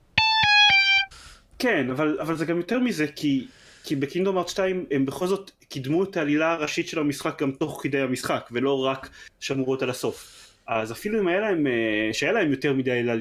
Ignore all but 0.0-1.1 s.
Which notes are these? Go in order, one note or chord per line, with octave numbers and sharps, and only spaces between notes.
A5
G#5
G5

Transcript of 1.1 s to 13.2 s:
כן, אבל, אבל זה גם יותר מזה, כי, כי בקינדום ארט 2 הם בכל זאת קידמו את העלילה הראשית של המשחק גם תוך כדי המשחק, ולא רק שמרו אותה לסוף. אז אפילו אם היה להם, אה, שהיה להם יותר מדי